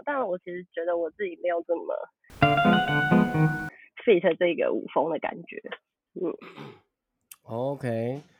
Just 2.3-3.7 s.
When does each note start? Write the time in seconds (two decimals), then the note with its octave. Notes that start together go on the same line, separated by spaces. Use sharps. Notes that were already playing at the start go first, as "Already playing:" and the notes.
2.42 D3 F5
2.57 F5
2.65 F3 G#3 B3
2.73 F#5
2.88 D3 F#5
3.11 F3 G#3 B3
3.34 D#3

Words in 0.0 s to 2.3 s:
但我其实觉得我自己没有这么